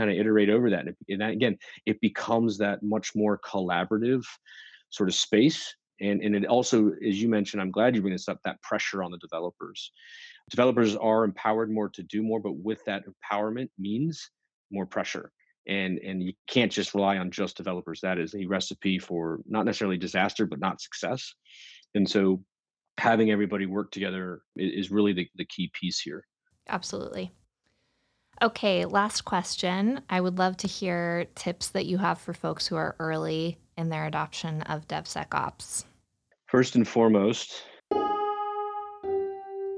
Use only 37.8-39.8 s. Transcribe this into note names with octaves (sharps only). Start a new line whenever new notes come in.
G#4
G4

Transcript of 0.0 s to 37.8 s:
kind of iterate over that. And, and that, again it becomes that much more collaborative sort of space. And and it also as you mentioned i'm glad you bring this up that pressure on the developers. Developers are empowered more to do more but with that empowerment means more pressure and and you can't just rely on just developers that is a recipe for not necessarily disaster but not success and so having everybody work together is really the, the key piece here absolutely Okay, last question. I would love to hear tips that you have for folks who are early in their adoption of DevSecOps. First and foremost